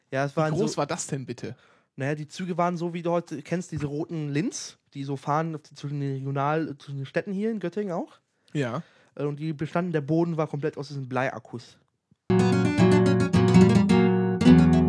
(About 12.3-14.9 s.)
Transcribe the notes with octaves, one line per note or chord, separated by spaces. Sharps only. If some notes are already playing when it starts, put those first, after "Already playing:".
Already playing: A#2 F#3
B3
C#4
D4
A#2 F#3 E4
D4
C#4
C#4
A#2 F#3 B3
B3
F#3
G3
A#3
G3
A#2 F#3 A#3
A#3
E2 B2 F#3 B3
C#4
E4